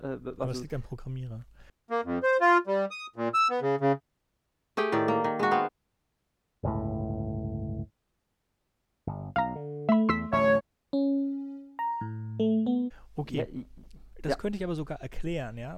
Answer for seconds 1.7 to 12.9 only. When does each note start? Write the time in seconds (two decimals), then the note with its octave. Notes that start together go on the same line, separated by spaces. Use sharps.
1.90 A#3
2.04 F2
2.23 C5
2.40 F4
2.67 G3
2.91 D#6
3.16 A#2
3.34 E6
3.50 B3
3.62 C#3
3.81 C#3
4.77 A3 G4 G#4 G5
4.92 A2 D#3 D5
5.08 A#3
5.24 D#3
5.39 G#3 F#4
5.51 B3 C4 F5
6.63 G1 C#2 A2
9.07 G1
9.36 B1 F5 A#5
9.56 D3
9.89 A3 E5 B5
10.09 E2 C6 E6 B6
10.33 D1 A1 C#5 E5
10.93 C#4
11.79 A#5
12.01 A2
12.40 A3
12.66 B3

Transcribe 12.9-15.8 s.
Okay. Ja, das ja. könnte ich aber sogar erklären, ja.